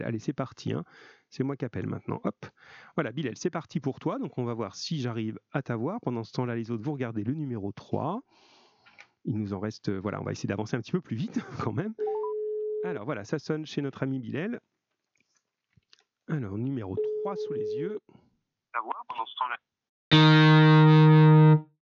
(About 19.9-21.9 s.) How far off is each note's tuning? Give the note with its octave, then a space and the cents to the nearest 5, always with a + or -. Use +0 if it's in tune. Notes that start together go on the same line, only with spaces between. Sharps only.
D#3 -5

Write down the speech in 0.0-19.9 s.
Allez, c'est parti. hein. C'est moi qui appelle maintenant. Hop. Voilà, Bilal, c'est parti pour toi. Donc, on va voir si j'arrive à t'avoir. Pendant ce temps-là, les autres, vous regardez le numéro 3. Il nous en reste. euh, Voilà, on va essayer d'avancer un petit peu plus vite quand même. Alors, voilà, ça sonne chez notre ami Bilal. Alors, numéro 3 sous les yeux. savoir pendant ce temps-là?